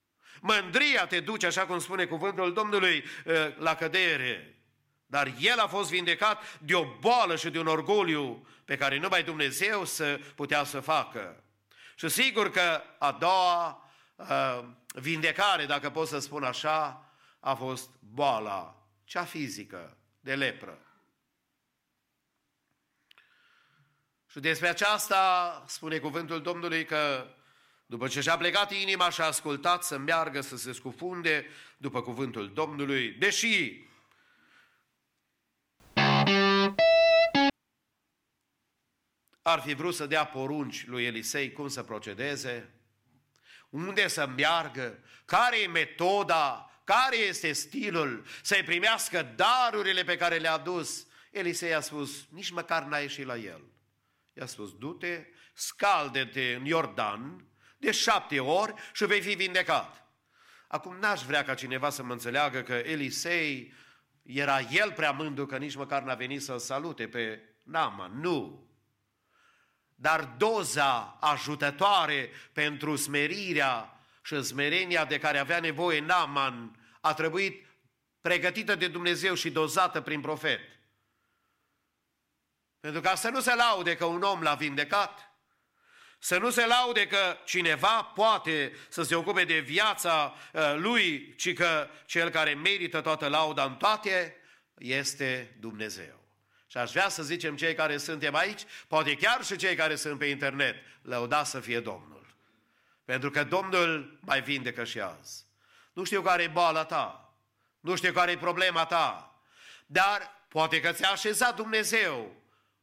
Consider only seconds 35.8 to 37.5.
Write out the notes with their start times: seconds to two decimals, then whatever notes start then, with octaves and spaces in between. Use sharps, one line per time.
35.97 C#2
36.27 G3
36.79 E5
37.35 C#4